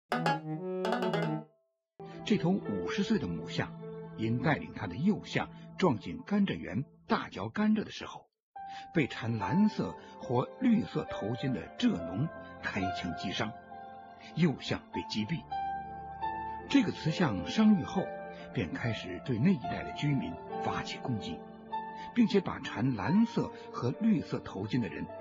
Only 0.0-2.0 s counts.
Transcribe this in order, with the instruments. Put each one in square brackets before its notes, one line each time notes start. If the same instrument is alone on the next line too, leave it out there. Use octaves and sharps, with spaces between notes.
[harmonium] E3 [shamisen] B3
[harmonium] D#3 [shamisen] C#4
[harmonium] D#3
F#3
[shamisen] A3
[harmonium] F#3 [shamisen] B3
[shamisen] A3
[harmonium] E3
[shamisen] G#3
[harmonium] D#3 [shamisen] A3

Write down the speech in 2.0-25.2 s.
这头五十岁的母象。因带领他的幼象撞进甘蔗园大嚼甘蔗的时候，被缠蓝色或绿色头巾的蔗农开枪击伤，幼象被击毙。这个雌象伤愈后，便开始对那一带的居民发起攻击，并且把缠蓝色和绿色头巾的人